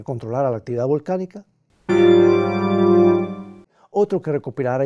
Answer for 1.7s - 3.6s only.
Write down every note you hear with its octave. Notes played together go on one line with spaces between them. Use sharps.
G#2 F#3 G3 F4 D6